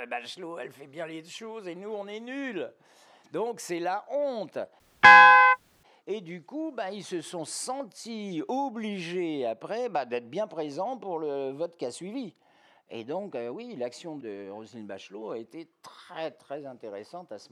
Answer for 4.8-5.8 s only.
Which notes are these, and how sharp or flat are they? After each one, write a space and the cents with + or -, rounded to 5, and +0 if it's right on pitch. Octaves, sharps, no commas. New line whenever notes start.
C5 -40 G#5 +0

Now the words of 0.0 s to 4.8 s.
Bachelot, elle fait bien les choses et nous, on est nuls. Donc c'est la honte.